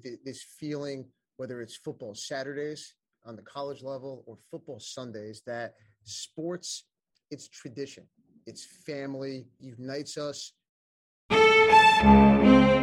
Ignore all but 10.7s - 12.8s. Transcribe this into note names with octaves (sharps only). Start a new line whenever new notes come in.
A4
A5
C#2
C4